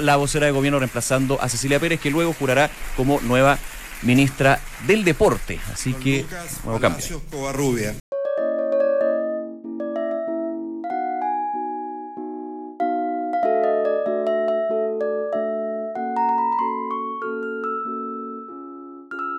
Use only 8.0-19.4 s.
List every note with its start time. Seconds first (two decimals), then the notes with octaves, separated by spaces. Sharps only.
8.12 C#5
8.25 D5
8.38 A#3 C#4 E4 G#4 D#5
8.59 C#5
8.72 C#5
8.80 D5
9.01 A#3 C#4 E4 G#4 D#5
9.64 A#3 C#4 E4 G#4
9.80 D5
9.96 E5
10.11 E5
10.27 A#3 C#4 E4 G#4
10.84 F5
10.90 B3 D#4 F#4 F#5
11.22 G#5
11.54 B3 D#4 F#4
12.17 B3 D#4 F#4
12.80 B3 D#4 F#4 F5
13.33 F5
13.43 A3 D4 F#4 A4 E5
13.64 D#5
13.85 D5
14.06 A3 D4 F#4 A4 E5
14.27 E5
14.48 E5
14.69 A3 D4 F#4 A4
15.01 D5
15.33 A3 D4 F#4 A4 E5
15.95 A#3 C#4 F#4 A4 F#5
16.17 A#5
16.29 A#5
16.38 B5
16.52 B5
16.59 A#3 C#4 F#4 A4 C6
16.91 C#6
17.22 A#3 C#4 F#4 A4 F6
17.43 F6
17.64 E6
17.85 A#3 C#4 F#4 A4
18.48 C#4 F4 G#4
19.11 C#4 F4 G#4 F6
19.19 E6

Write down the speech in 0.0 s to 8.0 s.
la vocera de Gobierno reemplazando a Cecilia Pérez, que luego jurará como nueva ministra del Deporte. Así que, nuevo cambio.